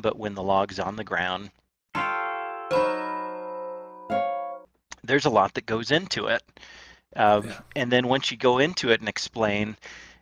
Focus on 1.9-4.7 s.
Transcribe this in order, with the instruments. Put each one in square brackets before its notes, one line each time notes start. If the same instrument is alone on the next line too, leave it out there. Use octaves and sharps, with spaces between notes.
[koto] F4 G4 [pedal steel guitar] A4 C#5 F5
[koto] F#3 D#4 [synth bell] C5 B5
[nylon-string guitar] C#5 F5